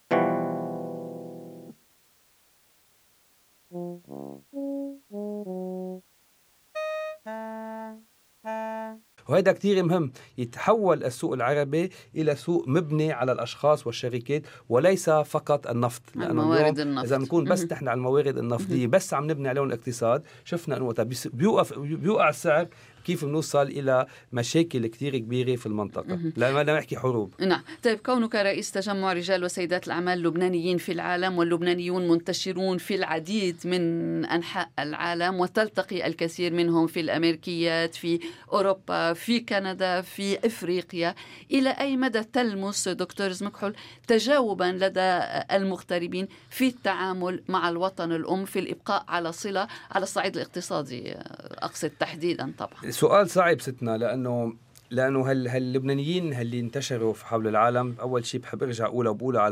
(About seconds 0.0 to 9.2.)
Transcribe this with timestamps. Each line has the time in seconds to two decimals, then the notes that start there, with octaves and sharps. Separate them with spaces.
0.11 B2 E3 F3 G3 F#4
3.73 F3
4.07 C#2
4.54 C#4
5.13 G#3
5.46 F#3
6.75 D#5
7.26 A3
8.46 A3